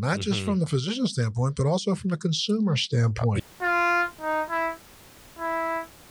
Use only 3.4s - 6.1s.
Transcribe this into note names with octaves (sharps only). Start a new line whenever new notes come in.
F4
D#4
E4
E4